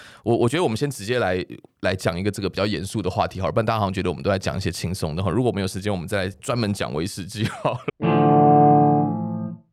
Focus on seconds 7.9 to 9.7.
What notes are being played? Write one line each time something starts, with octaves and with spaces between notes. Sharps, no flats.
A2 D3 E3 F3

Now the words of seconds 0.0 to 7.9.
我我觉得我们先直接来来讲一个这个比较严肃的话题，好了，不然大家好像觉得我们都在讲一些轻松的哈。如果没有时间，我们再来专门讲威士忌好了。